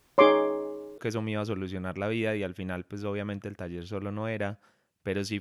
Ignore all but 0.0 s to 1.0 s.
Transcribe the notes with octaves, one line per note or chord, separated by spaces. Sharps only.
D#4 G#4 C#5 C6 D6